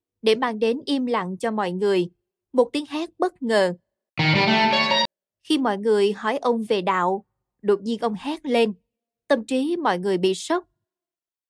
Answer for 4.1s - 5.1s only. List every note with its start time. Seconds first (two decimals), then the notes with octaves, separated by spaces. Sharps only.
4.19 D#3
4.35 G3
4.48 A3
4.73 C#5
4.91 A#5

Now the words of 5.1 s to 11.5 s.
Khi mọi người hỏi ông về đạo, đột nhiên ông hét lên, tâm trí mọi người bị sốc.